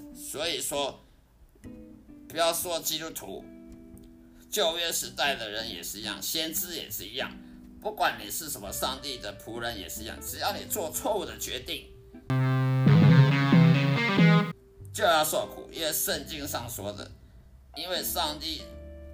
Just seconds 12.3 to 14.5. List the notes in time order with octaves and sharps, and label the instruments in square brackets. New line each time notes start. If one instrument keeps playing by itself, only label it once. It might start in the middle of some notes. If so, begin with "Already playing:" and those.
Already playing: [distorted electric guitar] C3
[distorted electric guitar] G#2 [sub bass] C#3
[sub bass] E3
C#3
[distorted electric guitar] C3 [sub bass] E3
[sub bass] C#3
[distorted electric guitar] C#3
[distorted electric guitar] C3 [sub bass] E3
[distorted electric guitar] C#3
A#3
G3
[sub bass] E3 [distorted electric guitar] G#3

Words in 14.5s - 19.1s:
就要受苦。因为圣经上说的，因为上帝